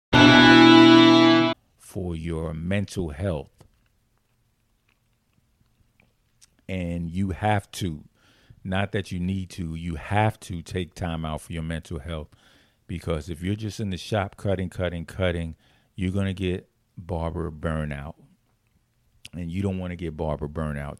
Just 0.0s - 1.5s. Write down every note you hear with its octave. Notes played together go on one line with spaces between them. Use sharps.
B2 E3 D4 E4 A5 F#6